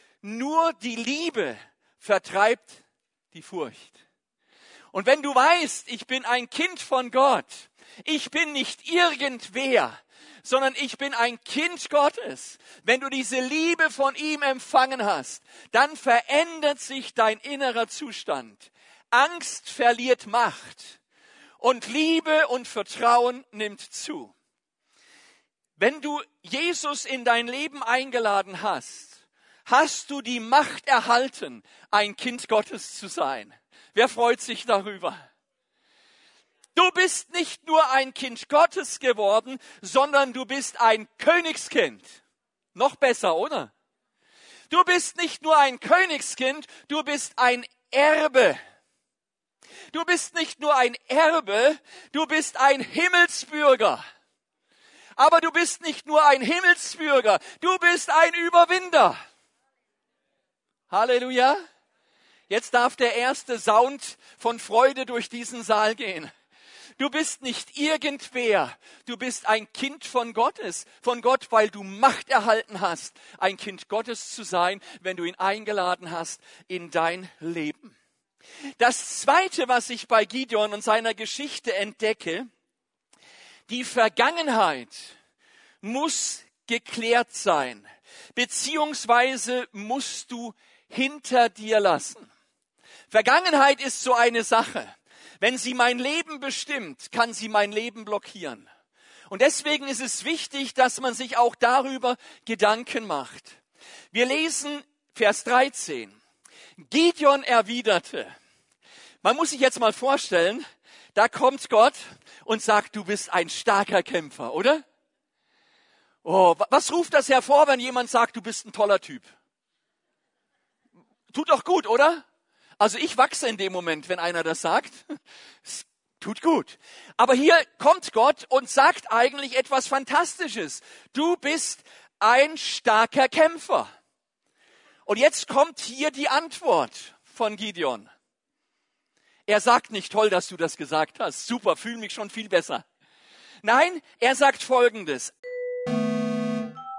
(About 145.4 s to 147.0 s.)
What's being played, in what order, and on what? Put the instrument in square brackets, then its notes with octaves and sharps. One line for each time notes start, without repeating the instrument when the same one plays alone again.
[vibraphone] B4
[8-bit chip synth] D#3 A3 B3
[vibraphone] G5 E6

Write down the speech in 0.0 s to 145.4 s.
nur die Liebe vertreibt die Furcht. Und wenn du weißt, ich bin ein Kind von Gott, ich bin nicht irgendwer, sondern ich bin ein Kind Gottes. Wenn du diese Liebe von ihm empfangen hast, dann verändert sich dein innerer Zustand. Angst verliert Macht und Liebe und Vertrauen nimmt zu. Wenn du Jesus in dein Leben eingeladen hast, hast du die Macht erhalten, ein Kind Gottes zu sein. Wer freut sich darüber? Du bist nicht nur ein Kind Gottes geworden, sondern du bist ein Königskind. Noch besser, oder? Du bist nicht nur ein Königskind, du bist ein Erbe. Du bist nicht nur ein Erbe, du bist ein Himmelsbürger. Aber du bist nicht nur ein Himmelsbürger, du bist ein Überwinder. Halleluja. Jetzt darf der erste Sound von Freude durch diesen Saal gehen. Du bist nicht irgendwer. Du bist ein Kind von Gottes. Von Gott, weil du Macht erhalten hast, ein Kind Gottes zu sein, wenn du ihn eingeladen hast in dein Leben. Das zweite, was ich bei Gideon und seiner Geschichte entdecke, die Vergangenheit muss geklärt sein, beziehungsweise musst du hinter dir lassen. Vergangenheit ist so eine Sache. Wenn sie mein Leben bestimmt, kann sie mein Leben blockieren. Und deswegen ist es wichtig, dass man sich auch darüber Gedanken macht. Wir lesen Vers 13. Gideon erwiderte, man muss sich jetzt mal vorstellen, da kommt Gott und sagt, du bist ein starker Kämpfer, oder? Oh, was ruft das hervor, wenn jemand sagt, du bist ein toller Typ? Tut doch gut, oder? Also ich wachse in dem Moment, wenn einer das sagt. Es tut gut. Aber hier kommt Gott und sagt eigentlich etwas Fantastisches. Du bist ein starker Kämpfer. Und jetzt kommt hier die Antwort von Gideon. Er sagt nicht toll, dass du das gesagt hast. Super, fühle mich schon viel besser. Nein, er sagt Folgendes.